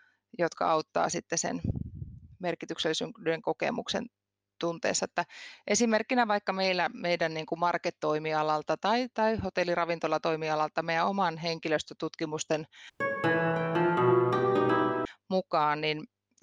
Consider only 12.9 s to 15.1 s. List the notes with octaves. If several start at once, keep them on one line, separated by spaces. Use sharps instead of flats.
C#5
E3
G5
F3
B2
G4
D#4
E4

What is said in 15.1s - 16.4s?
mukaan, niin,